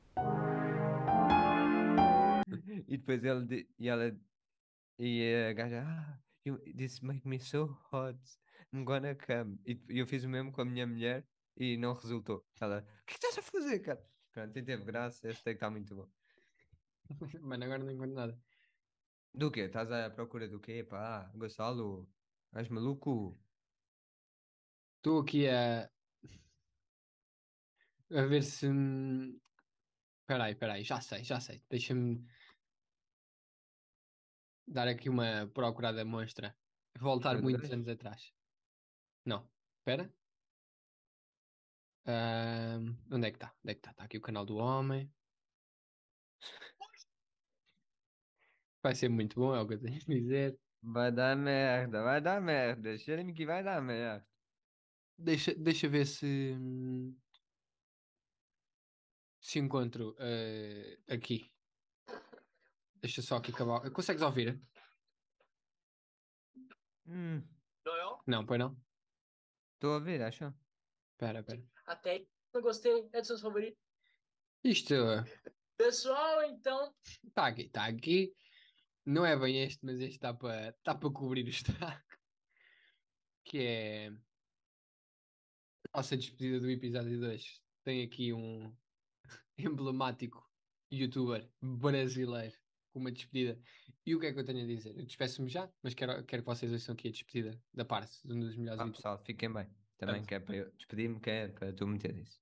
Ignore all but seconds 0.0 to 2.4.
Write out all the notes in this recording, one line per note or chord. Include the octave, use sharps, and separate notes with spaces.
C3 D#3 G#3 F#5
F3 A3 D4 F4 G5
G#5
G#3 C#4 F#4 B4 G5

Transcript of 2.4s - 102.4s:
e depois ele e ela e a gaja, ah, You, this make me so hot. I'm gonna come. E eu fiz o mesmo com a minha mulher e não resultou. Ela, o que é estás a fazer, cara? Pronto, e teve graça. Esse take está muito bom. Mano, agora não encontro nada. Do quê? Estás à procura do quê, pá? Gonçalo? És maluco? Estou aqui a, a ver se. hum, Peraí, peraí, já sei, já sei. Deixa-me dar aqui uma procurada monstra. Voltar muitos anos atrás. Não, espera. Ahm, onde é que está? Onde é que está? Está aqui o canal do homem. Vai ser muito bom, é o que eu tenho a dizer. Vai dar merda, vai dar merda. Cheira-me que vai dar merda. Deixa, deixa ver se. hum, Se encontro eh, aqui. Deixa só aqui acabar. Consegues ouvir? Hum, Não, pois não? estou a ver, acho. Espera, espera. Até não gostei, é dos seus favoritos. Isto Pessoal, então. está aqui, está aqui. Não é bem este, mas este está para tá para cobrir o estrago. Que é a nossa despedida do episódio 2. Tem aqui um emblemático youtuber brasileiro com uma despedida. E o que é que eu tenho a dizer? Eu despeço-me já, mas quero, quero que vocês ouçam aqui a despedida da parte de um dos melhores Ah, pessoal, fiquem bem. Também é para eu despedir-me, que é para tu meter isso.